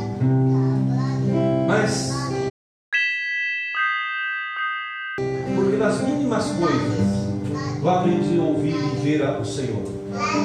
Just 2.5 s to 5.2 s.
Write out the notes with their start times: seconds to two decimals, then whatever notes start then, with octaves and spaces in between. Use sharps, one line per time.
2.93 G#6 B6 E7 G7
3.75 D#6 G6 C7
4.56 D#6 G6 C7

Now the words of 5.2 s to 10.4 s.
porque nas mínimas coisas, eu aprendi a ouvir e ver o Senhor.